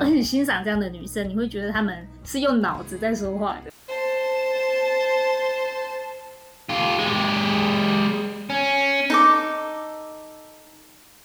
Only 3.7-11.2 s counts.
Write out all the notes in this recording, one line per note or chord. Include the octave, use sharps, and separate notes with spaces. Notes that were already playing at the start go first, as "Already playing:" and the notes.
C5 A5
F4 G4
G#3 G4
C#4
D#4 A4 D6